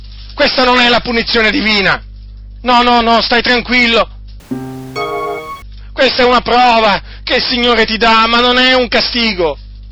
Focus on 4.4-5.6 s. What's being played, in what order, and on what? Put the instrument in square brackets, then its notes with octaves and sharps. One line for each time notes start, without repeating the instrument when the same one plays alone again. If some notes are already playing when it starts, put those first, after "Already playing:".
[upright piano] C3
[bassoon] D#3 [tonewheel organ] G#4 F5 [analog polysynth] C#6 [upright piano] D#6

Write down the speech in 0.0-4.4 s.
questa non è la punizione divina, no, no, no, stai tranquillo,